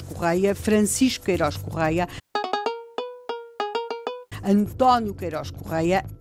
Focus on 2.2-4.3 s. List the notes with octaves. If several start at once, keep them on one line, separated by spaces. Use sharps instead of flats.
G#4
F#4
G#4
A#4
B4
A#4
G#4
A#4
A#4
B4